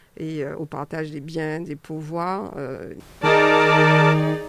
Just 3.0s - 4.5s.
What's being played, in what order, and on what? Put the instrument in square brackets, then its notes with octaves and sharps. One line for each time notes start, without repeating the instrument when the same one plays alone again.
[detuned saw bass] D#3 [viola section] D#4 G#4 D5 [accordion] A#4 A5 D6